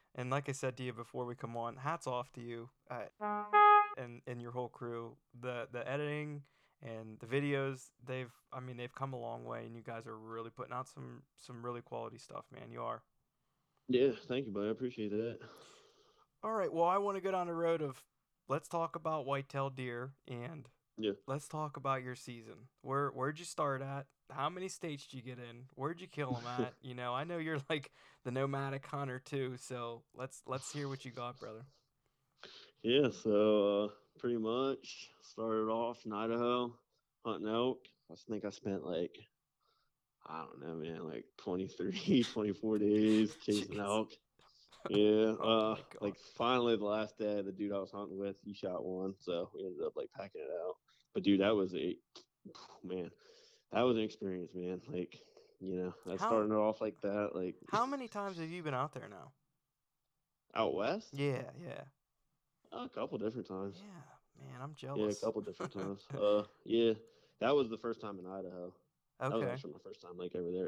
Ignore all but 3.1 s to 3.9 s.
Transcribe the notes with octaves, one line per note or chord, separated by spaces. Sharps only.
G#3
G#4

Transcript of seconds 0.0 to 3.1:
And like I said to you before we come on, hats off to you uh,